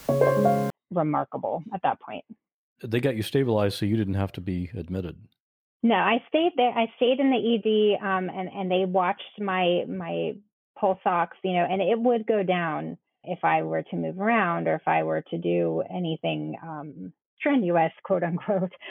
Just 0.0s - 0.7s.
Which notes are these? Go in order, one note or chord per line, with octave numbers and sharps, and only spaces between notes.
C#3 C#5
C5
C#5
G#3
C#5 F5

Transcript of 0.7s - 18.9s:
remarkable at that point. They got you stabilized, so you didn't have to be admitted. No, I stayed there. I stayed in the ED, um, and and they watched my my pulse ox, you know, and it would go down if I were to move around or if I were to do anything um, strenuous, quote unquote.